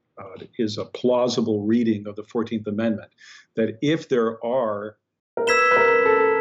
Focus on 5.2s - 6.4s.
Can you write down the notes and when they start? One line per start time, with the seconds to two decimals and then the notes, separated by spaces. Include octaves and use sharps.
5.37 A#4
5.47 B4 E6 G#6 B6 E7 G7
5.71 B4
5.76 A#4
6.05 A4